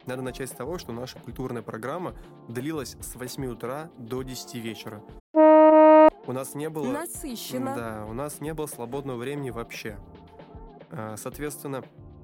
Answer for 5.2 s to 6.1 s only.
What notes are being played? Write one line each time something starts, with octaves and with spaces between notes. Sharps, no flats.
D#4
D#4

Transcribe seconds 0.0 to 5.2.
Надо начать с того, что наша культурная программа длилась с 8 утра до 10 вечера.